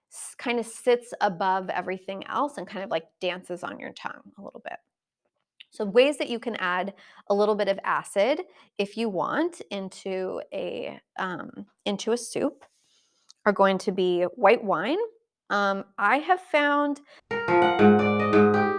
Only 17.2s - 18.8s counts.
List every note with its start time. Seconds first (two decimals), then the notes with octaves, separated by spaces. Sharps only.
17.31 A#4
17.48 F3
17.62 F#5
17.79 G#2
17.99 D5
18.20 D#5
18.33 G#2
18.54 G4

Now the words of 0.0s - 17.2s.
kind of sits above everything else and kind of like dances on your tongue a little bit. So ways that you can add a little bit of acid if you want into a um, into a soup are going to be white wine. Um, I have found